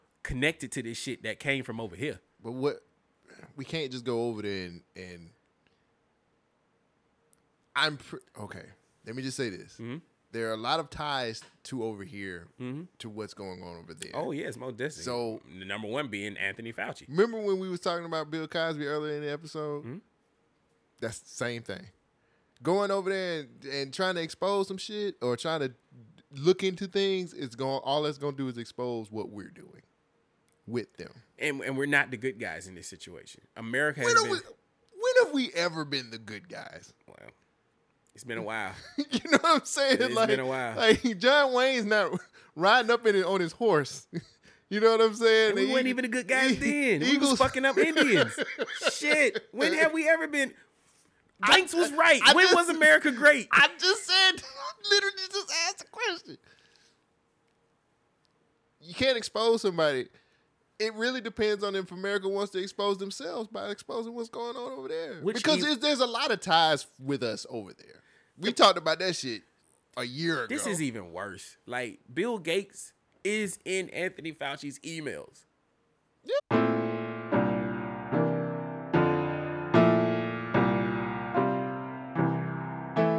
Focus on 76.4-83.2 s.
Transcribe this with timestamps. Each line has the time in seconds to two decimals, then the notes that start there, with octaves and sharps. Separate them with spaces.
76.51 A#2 A3 C4 E4
77.32 C2 A#2 G3 D4
78.12 C3 E3 A#3 D4
78.93 F2 D3 F3
79.74 A#2 F3 A3 E4
80.54 C2 A#2 G3
81.34 C3 G3 C4 F4
82.15 C2 C3 E3
82.96 E3 A3 E4